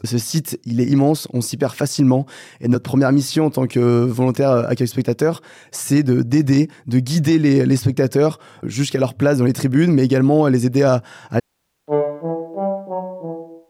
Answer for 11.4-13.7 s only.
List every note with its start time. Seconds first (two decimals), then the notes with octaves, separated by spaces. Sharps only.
11.89 D3
12.22 E3
12.55 G3
12.88 F#3
13.21 E3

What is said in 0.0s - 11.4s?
Ce site, il est immense, on s'y perd facilement. Et notre première mission en tant que volontaire accueil spectateur, c'est de d'aider, de guider les, les spectateurs jusqu'à leur place dans les tribunes, mais également les aider à, à